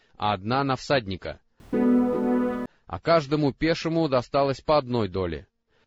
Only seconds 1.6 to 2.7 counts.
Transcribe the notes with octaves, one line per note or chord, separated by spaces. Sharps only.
G#3 B3 D4 F#4 A4
G#3 D4 F#4 A4